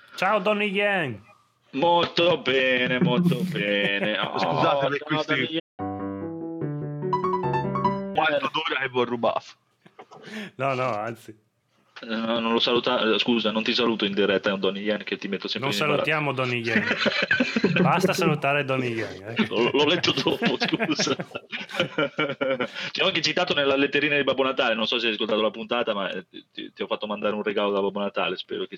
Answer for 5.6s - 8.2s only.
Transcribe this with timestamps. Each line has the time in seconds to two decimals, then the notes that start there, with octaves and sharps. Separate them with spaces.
5.79 G2 F#5
5.99 G2
6.21 E3
6.41 E3
6.61 D3
6.82 D3
7.02 F#3
7.13 B5
7.23 F#3 C#6
7.33 B5
7.43 C#2 A5
7.53 A5
7.64 G3
7.75 C#6
7.84 G3 B5